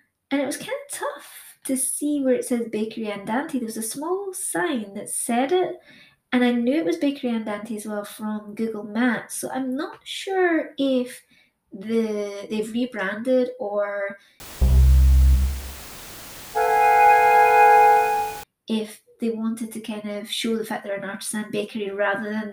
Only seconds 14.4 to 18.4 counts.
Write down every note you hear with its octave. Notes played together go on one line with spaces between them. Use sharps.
C2
A4 B4 F5 F#5 G#5